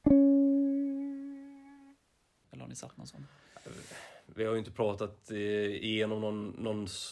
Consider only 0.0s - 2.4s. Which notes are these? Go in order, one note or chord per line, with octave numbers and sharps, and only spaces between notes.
C#4 D4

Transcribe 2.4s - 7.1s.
Eller har ni satt någon sån? Vi har ju inte pratat eh, igenom någon, någon